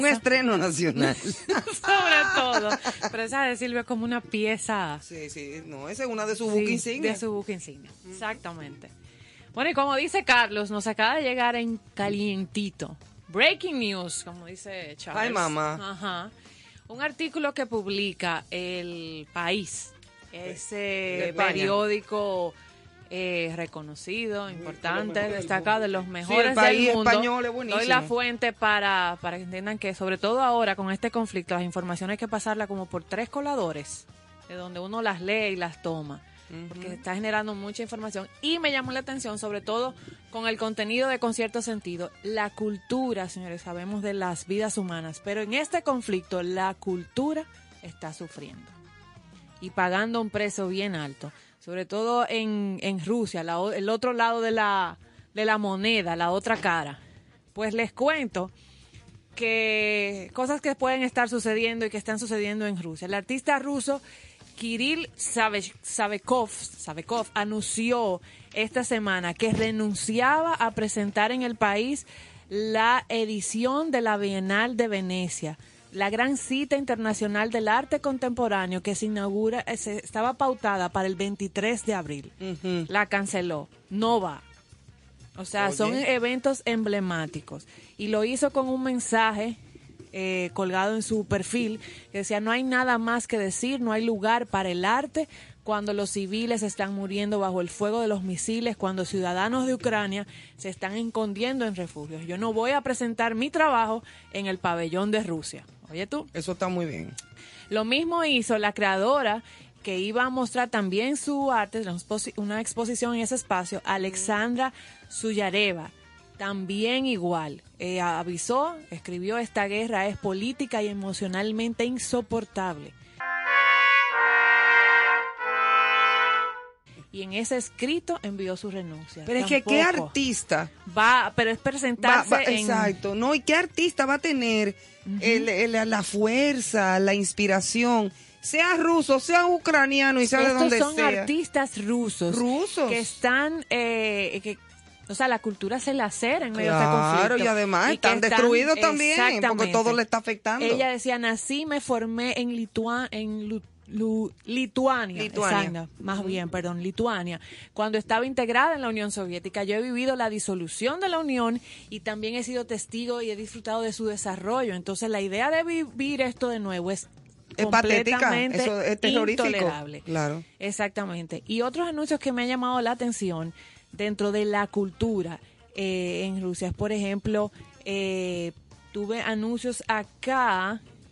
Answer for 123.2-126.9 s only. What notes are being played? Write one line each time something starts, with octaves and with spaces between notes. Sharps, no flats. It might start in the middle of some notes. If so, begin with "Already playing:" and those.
Already playing: C4 F4
B4 C#5
G3 A#3 D4 F#4 A#4 C5
G#3 C4 E4 A4 B4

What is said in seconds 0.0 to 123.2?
Un estreno nacional. Sobre todo. Pero esa de Silvio es como una pieza. sí, sí, no, esa es una de sus Sí, book insignia. De su buque insignia. Exactamente. Bueno, y como dice Carlos, nos acaba de llegar en calientito. Breaking news, como dice Charles. Ay, mamá. Ajá. Un artículo que publica El País, ese España. Eh, reconocido, importante, destacado, de los mejores el País del mundo. español es buenísimo. Doy la fuente para, para que entiendan que, sobre todo ahora con este conflicto, las informaciones hay que pasarlas como por tres coladores, de donde uno las lee y las toma porque está generando mucha información y me llamó la atención sobre todo con el contenido de con cierto sentido la cultura señores sabemos de las vidas humanas pero en este conflicto la cultura está sufriendo y pagando un precio bien alto sobre todo en, en Rusia la el otro lado de la de la moneda la otra cara pues les cuento que cosas que pueden estar sucediendo y que están sucediendo en Rusia. El artista ruso Kirill Savekov, Savekov anunció esta semana que renunciaba a presentar en el país la edición de la Bienal de Venecia, la gran cita internacional del arte contemporáneo que se inaugura, eh, se- estaba pautada para el 23 de abril. La canceló, no va. O sea, Oye. son eventos emblemáticos. Y lo hizo con un mensaje eh, colgado en su perfil, que decía, no hay nada más que decir, no hay lugar para el arte cuando los civiles están muriendo bajo el fuego de los misiles, cuando ciudadanos de Ucrania se están escondiendo en refugios. Yo no voy a presentar mi trabajo en el pabellón de Rusia. Oye tú. Eso está muy bien. Lo mismo hizo la creadora que iba a mostrar también su arte, una exposi- una exposición en ese espacio, Alexandra Suyareva. También igual, Eh, avisó, escribió, esta guerra es política y emocionalmente insoportable.